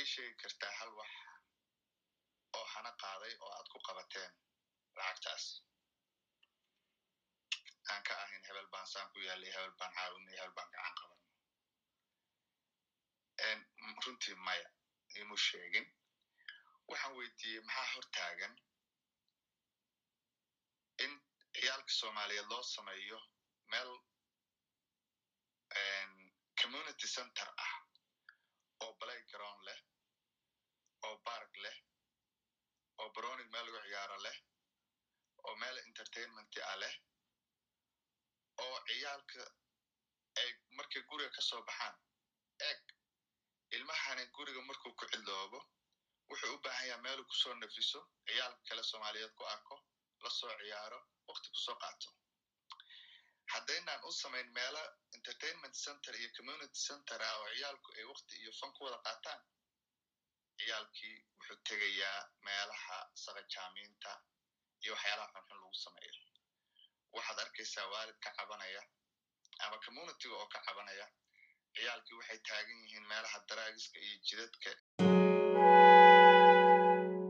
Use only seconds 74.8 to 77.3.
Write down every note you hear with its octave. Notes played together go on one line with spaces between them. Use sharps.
F#3 G#3
B4 G#5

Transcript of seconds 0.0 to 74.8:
ii sheegi kartaa hal wax oo hana qaaday oo aad ku qabateen lacagtaas aan ka ahayn hebel baan saan ku yaalay hebel baan caawinay hebel baan gacan qaban runtii maya imu sheegin waxaan weydiiyey maxaa hor taagan in ciyaalka soomaaliyeed loo sameeyo meel community center ah oo playground leh oo bark leh oo browning meel lagu ciyaaro leh oo meel entertainment ah leh oo ciyaalka ay markay guriga ka soo baxaan eg ilmahani guriga markuu ku cidloobo wuxuu u baahan yaha meelu ku soo nafiso ciyaalka kale soomaaliyeed ku arko la soo ciyaaro wakti ku soo qaato haddaynaan u samayn meelo entertainment center iyo community center ah oo ciyaalku ay wakti iyo fan ku wada qaataan ciyaalkii wuxuu tegayaa meelaha saqajaamiinta iyo waxyaalaha xunxun lagu sameeyo. Waxaad arkaysaa waalid ka cabanaya ama communityga oo ka cabanaya ciyaalkii waxay taagan yihiin meelaha daraagiska iyo jidadka